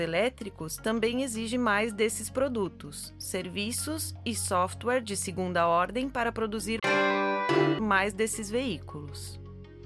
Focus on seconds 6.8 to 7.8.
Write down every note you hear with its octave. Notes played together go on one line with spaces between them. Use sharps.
G3 D4 C5
B4
D3 E4 F4 G4